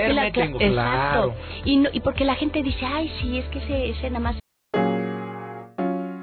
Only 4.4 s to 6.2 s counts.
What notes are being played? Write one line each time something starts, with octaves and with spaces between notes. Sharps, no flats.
A#2 F#3 A#3 C#4 G#4
F#3 C#4 F4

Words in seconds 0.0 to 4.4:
la- tengo- exacto. claro. Y, no- y porque la gente dice, ay, sí, es que ese, ese nada más